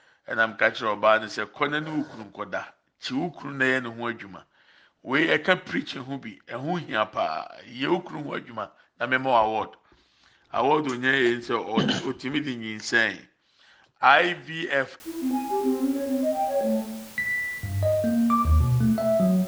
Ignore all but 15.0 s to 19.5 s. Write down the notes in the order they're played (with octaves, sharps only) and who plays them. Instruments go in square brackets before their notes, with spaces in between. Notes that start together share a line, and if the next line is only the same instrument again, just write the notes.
[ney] E4
C4
G#5
G4
C4
C#4
C#5
C4
D#5
G5
C#5
A3
[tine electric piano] B6
G2
D#5
A#3
D6
D#2
B2
A3
E5
F#3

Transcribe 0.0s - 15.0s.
And I'm catching about and say, Kona no ukunu koda. Chi ukunu na ye no ho adwuma. We e ka preach ho bi, e ho hia pa. Ye ukunu ho adwuma na memo award. Award onye ye say otimi di nyinsɛn. IVF